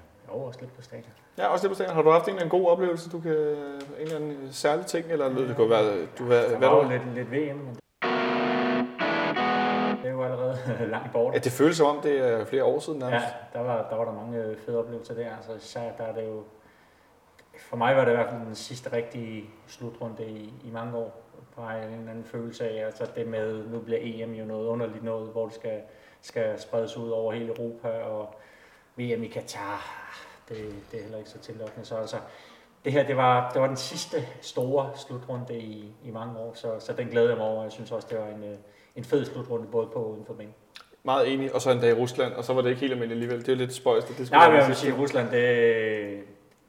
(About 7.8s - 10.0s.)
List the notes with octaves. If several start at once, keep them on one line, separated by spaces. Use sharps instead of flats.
A3 B3 F4 F#4 A#4
D3 E3 G#3 A3 D4 E4
G#3 B3 F#4